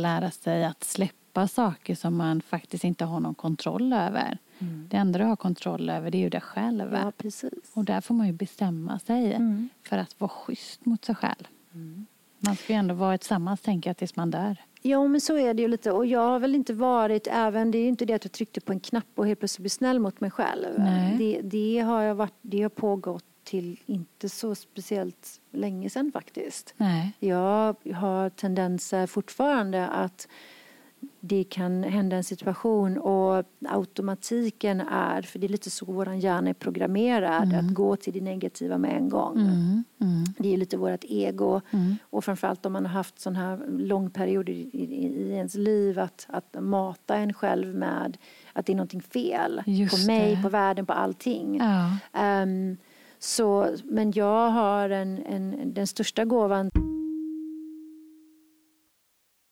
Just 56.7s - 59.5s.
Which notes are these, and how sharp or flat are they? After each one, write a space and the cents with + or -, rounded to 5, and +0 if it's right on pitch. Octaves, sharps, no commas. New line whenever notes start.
D#4 +15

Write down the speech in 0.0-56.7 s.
lära sig att släppa saker som man faktiskt inte har någon kontroll över. Det enda du har kontroll över det är ju dig själv. Ja, precis. Och där får man ju bestämma sig Mm. för att vara schysst mot sig själv. Man ska ju ändå vara tillsammans, tänker jag, tills man dör. Ja, men så är det ju lite. Och jag har väl inte varit, även, det är ju inte det att jag tryckte på en knapp och helt plötsligt blev snäll mot mig själv. Nej. Det, det, har jag varit, det har pågått till inte så speciellt länge sedan faktiskt. Nej. Jag har tendenser fortfarande att det kan hända en situation och automatiken är, för det är lite så vår hjärna är programmerad, mm. att gå till det negativa med en gång. Mm. Mm. Det är lite vårt ego mm. och framförallt om man har haft sån här lång period i, i, i ens liv att, att mata en själv med att det är någonting fel Just på mig, det. på världen, på allting. Ja. Um, så, men jag har en, en, den största gåvan